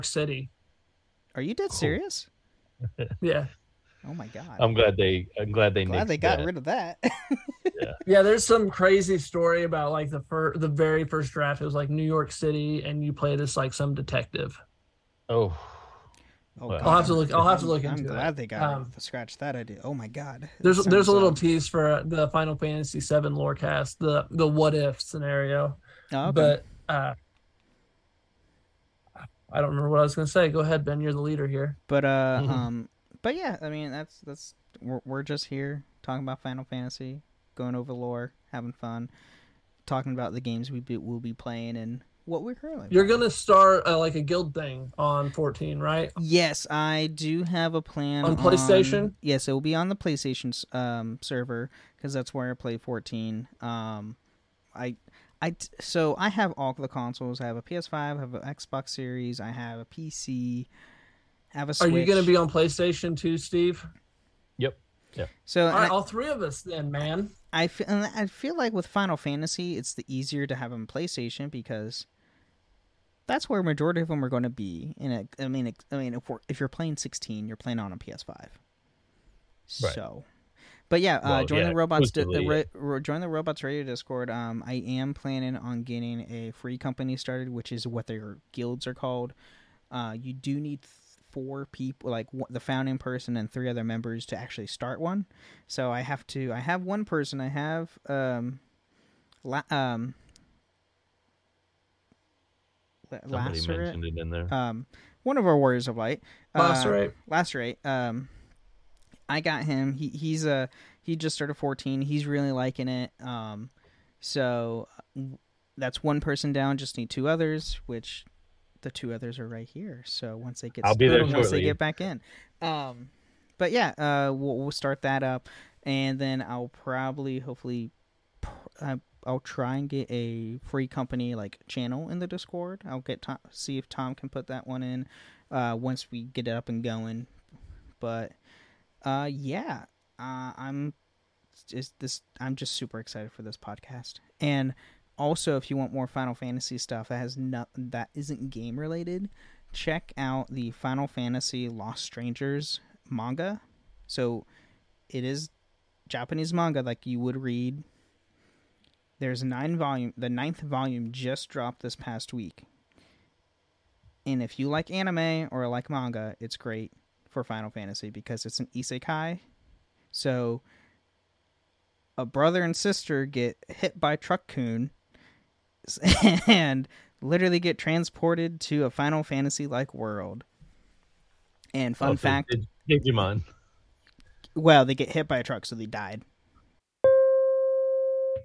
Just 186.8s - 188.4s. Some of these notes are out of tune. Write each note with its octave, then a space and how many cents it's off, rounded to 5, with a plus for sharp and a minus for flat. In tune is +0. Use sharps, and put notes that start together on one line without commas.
C5 +25